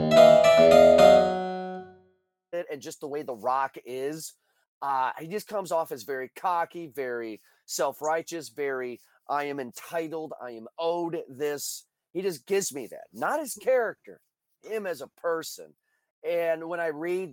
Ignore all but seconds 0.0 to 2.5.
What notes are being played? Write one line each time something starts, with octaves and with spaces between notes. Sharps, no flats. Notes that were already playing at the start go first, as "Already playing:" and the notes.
Already playing: D#2
E5
E3 D#5 F5
D5 E5
E2
D#5 F5
F#3 D#5 F5